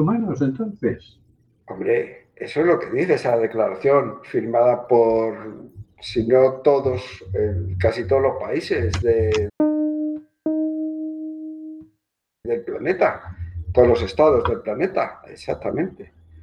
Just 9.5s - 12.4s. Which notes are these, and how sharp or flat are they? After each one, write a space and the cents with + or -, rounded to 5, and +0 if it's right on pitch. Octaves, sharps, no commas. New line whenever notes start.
D#4 -35
D#4 +10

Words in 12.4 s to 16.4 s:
del planeta, todos los estados del planeta, exactamente.